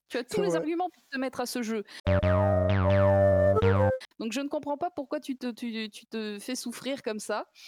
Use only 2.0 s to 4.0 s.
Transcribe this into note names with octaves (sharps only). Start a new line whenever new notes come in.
F#2 D5
F#2 D#5
G2
F#2
G2
F#2 D5
G2
F#2
G2
A4
G2 A#4
D5
C5